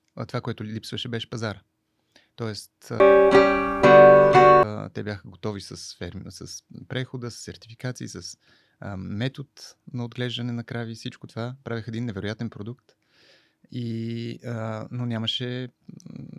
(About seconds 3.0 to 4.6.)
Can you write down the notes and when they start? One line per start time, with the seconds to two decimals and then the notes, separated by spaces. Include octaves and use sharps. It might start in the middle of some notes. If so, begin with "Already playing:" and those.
Already playing: G3 C#4 G4
3.31 G3 C#4 G4
3.83 D3 G3 B3 F#4
4.33 D3 G3 B3 F#4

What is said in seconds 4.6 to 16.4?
те бяха готови с, ферми, с прехода, с сертификации, с метод на отглеждане на крави, всичко това. Правеха един невероятен продукт. И, но нямаше